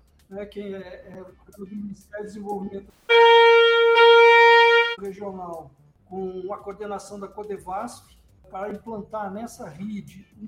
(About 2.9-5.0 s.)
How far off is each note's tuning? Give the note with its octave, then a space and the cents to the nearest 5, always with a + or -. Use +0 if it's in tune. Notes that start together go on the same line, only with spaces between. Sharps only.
A#4 -10
A#4 +0